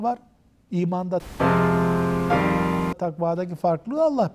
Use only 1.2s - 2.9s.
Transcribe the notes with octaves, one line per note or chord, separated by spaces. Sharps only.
F2 C3 F3 G#3
F2 D#3 G3 F5